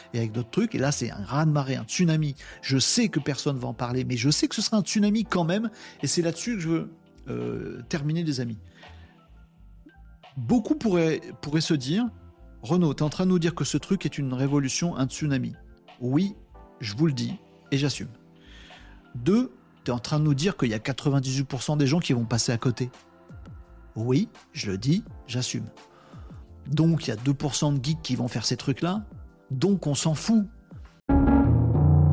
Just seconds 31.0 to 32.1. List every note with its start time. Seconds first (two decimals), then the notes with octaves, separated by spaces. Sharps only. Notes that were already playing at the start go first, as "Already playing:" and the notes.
31.09 D#1 C#2 C#4
31.26 C#2 A#3 C#4
31.44 E2 A#2
31.74 F2 D3